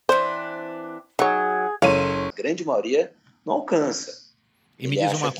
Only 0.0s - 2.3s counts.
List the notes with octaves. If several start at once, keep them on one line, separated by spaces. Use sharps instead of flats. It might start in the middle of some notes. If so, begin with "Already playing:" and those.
E3 C4 D4 C5
F#3 D#4 G#4 C#5
F#1 A4 C#5 F5 C6 D#7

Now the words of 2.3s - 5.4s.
A grande maioria não alcança. E Ele me diz uma que...